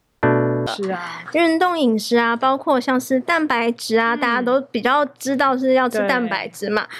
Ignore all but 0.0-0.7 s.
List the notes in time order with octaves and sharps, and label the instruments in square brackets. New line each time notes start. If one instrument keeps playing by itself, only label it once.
[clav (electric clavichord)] B2 A3 D4